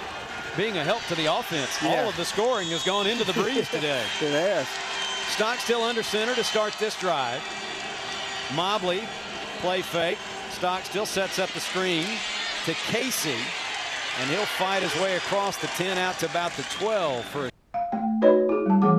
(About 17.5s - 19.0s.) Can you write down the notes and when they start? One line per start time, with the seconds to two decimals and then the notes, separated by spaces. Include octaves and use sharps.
17.74 F5
17.92 A3 G5
18.22 D#4 F#4 B4 C#5 D#5 B5
18.49 E4 G#4
18.66 G3 A5
18.82 E3 A3 G#4 F#5 D6